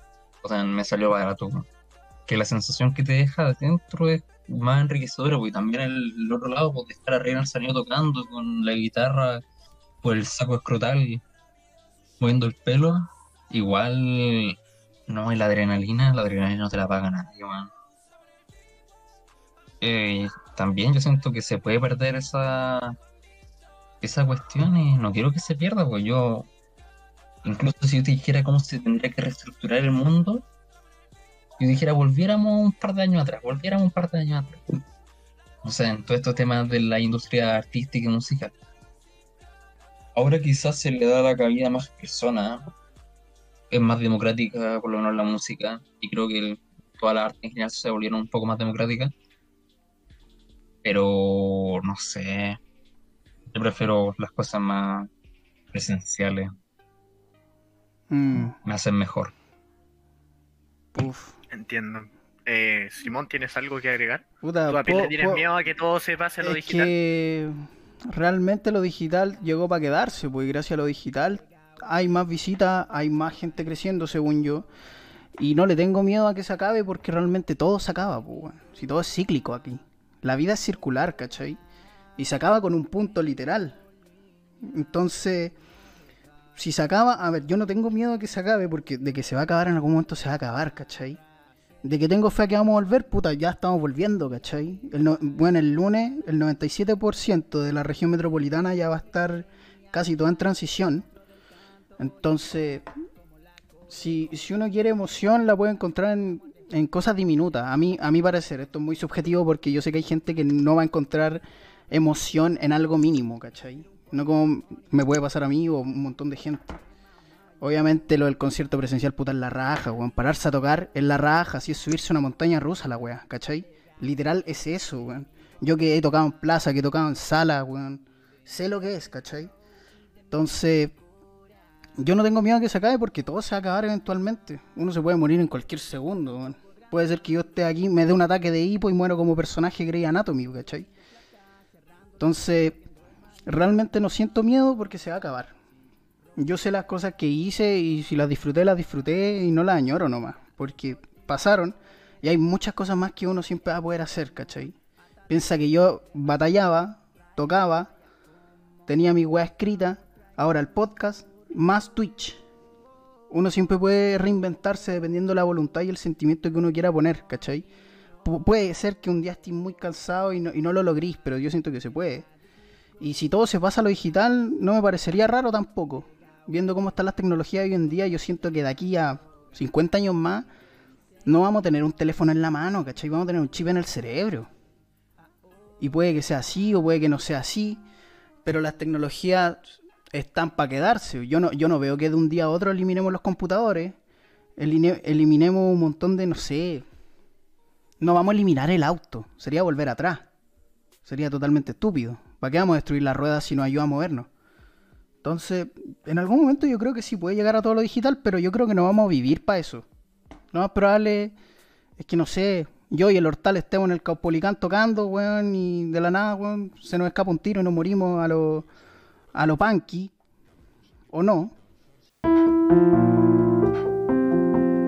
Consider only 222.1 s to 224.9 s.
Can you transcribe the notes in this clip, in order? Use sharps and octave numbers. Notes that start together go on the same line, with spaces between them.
E4
E4
F3
A#2
E4
E4
G4
G4
C4
F3
C4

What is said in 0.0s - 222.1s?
O sea, me salió barato. Que la sensación que te deja adentro es más enriquecedora, porque también el, el otro lado, de estar arriba en el sonido tocando con la guitarra por el saco escrotal, moviendo el pelo, igual no, y la adrenalina, la adrenalina no te la paga nadie, man. Eh, también yo siento que se puede perder esa esa cuestión y no quiero que se pierda, pues yo incluso si yo te dijera cómo se tendría que reestructurar el mundo, yo dijera volviéramos un par de años atrás, volviéramos un par de años atrás. O sea, en todos estos temas de la industria artística y musical. Ahora quizás se le da la cabida a más personas, es más democrática por lo menos la música y creo que todas las artes en general se volvieron un poco más democráticas pero no sé yo prefiero las cosas más presenciales Mm, me hacen mejor uf. Entiendo. Eh, Simón, ¿tienes algo que agregar? Puta, ¿Tú a le po- tienes po- miedo a que todo se pase a lo es digital? que realmente lo digital llegó para quedarse, pues y gracias a lo digital hay más visitas, hay más gente creciendo, según yo. Y no le tengo miedo a que se acabe porque realmente todo se acaba, pues. Si todo es cíclico aquí. La vida es circular, ¿cachai? Y se acaba con un punto literal. Entonces, si se acaba, a ver, yo no tengo miedo a que se acabe porque de que se va a acabar en algún momento se va a acabar, ¿cachai? De que tengo fe que vamos a volver, puta, ya estamos volviendo, ¿cachai? El no- bueno, el lunes el 97% de la región metropolitana ya va a estar casi toda en transición. Entonces, si, si uno quiere emoción, la puede encontrar en, en cosas diminutas. A mí, a mi parecer, esto es muy subjetivo porque yo sé que hay gente que no va a encontrar emoción en algo mínimo, ¿cachai? No como me puede pasar a mí o un montón de gente. Obviamente lo del concierto presencial, puta, es la raja, weón. Pararse a tocar es la raja, así es subirse a una montaña rusa la weá, ¿cachai? Literal es eso, weón. Yo que he tocado en plaza, que he tocado en sala, weón. Sé lo que es, ¿cachai? Entonces, yo no tengo miedo a que se acabe porque todo se va a acabar eventualmente. Uno se puede morir en cualquier segundo. Puede ser que yo esté aquí, me dé un ataque de hipo y muero como personaje Grey Anatomy, ¿cachai? Entonces, realmente no siento miedo porque se va a acabar. Yo sé las cosas que hice y si las disfruté, las disfruté y no las añoro nomás. Porque pasaron y hay muchas cosas más que uno siempre va a poder hacer, ¿cachai? Piensa que yo batallaba, tocaba, tenía mi weá escrita, ahora el podcast, más Twitch. Uno siempre puede reinventarse dependiendo de la voluntad y el sentimiento que uno quiera poner, ¿cachai? Pu- puede ser que un día estés muy cansado y no, y no lo logréis, pero yo siento que se puede. Y si todo se pasa a lo digital, no me parecería raro tampoco. Viendo cómo están las tecnologías hoy en día, yo siento que de aquí a 50 años más, no vamos a tener un teléfono en la mano, ¿cachai? Vamos a tener un chip en el cerebro. Y puede que sea así o puede que no sea así, pero las tecnologías están para quedarse. Yo no, yo no veo que de un día a otro eliminemos los computadores, eliminemos un montón de, no sé, no vamos a eliminar el auto, sería volver atrás. Sería totalmente estúpido. ¿Para qué vamos a destruir las ruedas si nos ayuda a movernos? Entonces, en algún momento yo creo que sí puede llegar a todo lo digital, pero yo creo que no vamos a vivir para eso. Lo más probable es que, no sé, yo y el Hortal estemos en el Caupolicán tocando, weón, y de la nada, weón, se nos escapa un tiro y nos morimos a lo, a lo punky, o no.